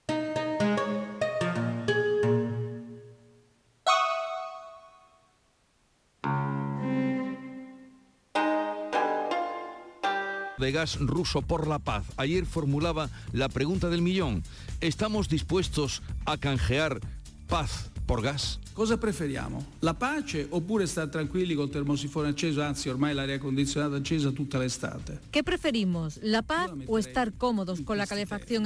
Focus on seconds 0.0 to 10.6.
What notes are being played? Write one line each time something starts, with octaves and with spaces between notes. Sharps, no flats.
D#4
D#4
G#3
C#5
D#5
F3
A#2
G#4
A#2
E5 F#5 C#6 D#6
C#2 C#3
G3 C4
G#3 D#4 D#5
B2 D3 G3 G#5
F4
G3 G4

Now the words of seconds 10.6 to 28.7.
de gas ruso por la paz. Ayer formulaba la pregunta del millón. ¿Estamos dispuestos a canjear paz por gas? Cosa preferiamo? La pace oppure stare tranquilli col termosifone acceso, anzi ormai l'aria condizionata accesa tutta l'estate? ¿Qué preferimos? ¿La paz o estar cómodos con la calefacción